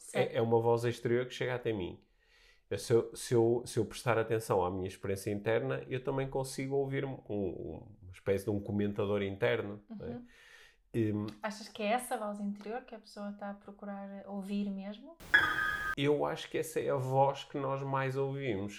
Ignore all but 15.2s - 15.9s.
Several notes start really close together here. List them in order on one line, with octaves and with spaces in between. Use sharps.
G#6 G6 D#6